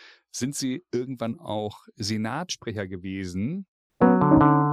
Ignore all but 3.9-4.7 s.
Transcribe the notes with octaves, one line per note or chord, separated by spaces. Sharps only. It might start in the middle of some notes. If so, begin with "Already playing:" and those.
F#3 B3 C#4
D3
C#4 D#4
D3